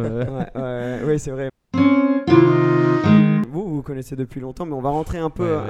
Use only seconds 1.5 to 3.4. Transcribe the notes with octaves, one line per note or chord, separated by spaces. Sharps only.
C4 C#4
C3 D#3 E4 F4
D#4
D#3 G#3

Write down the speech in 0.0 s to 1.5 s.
euh, Ouais, ouais, c'est vrai.